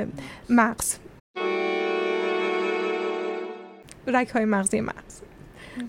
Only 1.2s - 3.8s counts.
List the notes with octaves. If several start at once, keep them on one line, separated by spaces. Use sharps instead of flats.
G3 A3 A#3 E4 F#4